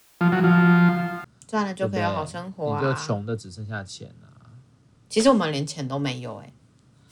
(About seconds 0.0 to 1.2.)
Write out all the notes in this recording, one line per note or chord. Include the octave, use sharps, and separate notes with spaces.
F3
F#3
F3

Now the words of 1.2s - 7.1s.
赚了就可以好生活啊。你就穷的只剩下钱了。其实我们连钱都没有哎，